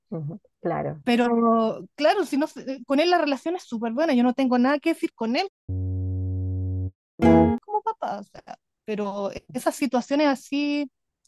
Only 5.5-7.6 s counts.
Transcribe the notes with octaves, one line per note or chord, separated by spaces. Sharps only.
F#2
F2 E3 A#3 G#4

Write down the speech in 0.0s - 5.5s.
Claro. Pero, claro, si no, con él la relación es súper buena, yo no tengo nada que decir con él